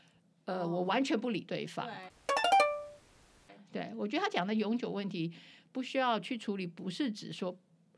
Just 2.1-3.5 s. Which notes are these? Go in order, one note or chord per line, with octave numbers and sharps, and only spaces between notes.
C#5
A5
F5
G5
D5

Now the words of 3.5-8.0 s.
对，我觉得他讲的永久问题不需要去处理，不是指说